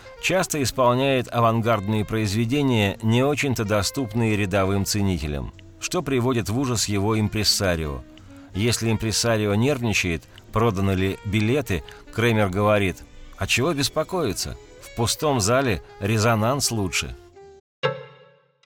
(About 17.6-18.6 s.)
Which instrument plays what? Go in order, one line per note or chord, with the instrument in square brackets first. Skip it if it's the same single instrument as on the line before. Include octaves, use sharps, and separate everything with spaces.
[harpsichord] A4 C5 C#5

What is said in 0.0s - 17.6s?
Часто исполняет авангардные произведения, не очень-то доступные рядовым ценителям, что приводит в ужас его импрессарио. Если импрессарио нервничает, проданы ли билеты, Кремер говорит «А чего беспокоиться? В пустом зале резонанс лучше».